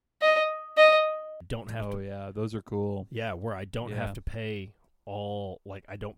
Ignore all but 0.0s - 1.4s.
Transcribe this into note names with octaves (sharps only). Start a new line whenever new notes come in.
D#5
D#5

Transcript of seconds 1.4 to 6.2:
don't have oh to yeah, those are cool. Yeah, where I don't Yeah. have to pay all like I don't